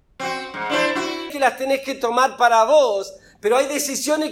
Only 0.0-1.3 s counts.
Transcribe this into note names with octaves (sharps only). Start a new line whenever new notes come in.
C4 F#4
G#2
D4 E4 C5
E4 F#4